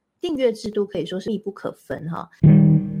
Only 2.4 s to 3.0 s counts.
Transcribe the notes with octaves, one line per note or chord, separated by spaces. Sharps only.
D#3 E3 G3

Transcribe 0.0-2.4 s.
订阅制度可以说是密不可分哈。